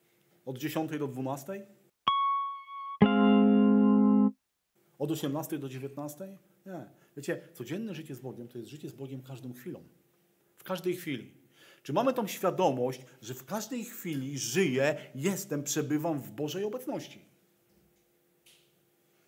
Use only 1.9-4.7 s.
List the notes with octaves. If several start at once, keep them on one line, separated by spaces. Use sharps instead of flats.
C#6
G#3 C4 F5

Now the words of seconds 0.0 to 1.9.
Od 10 do 12?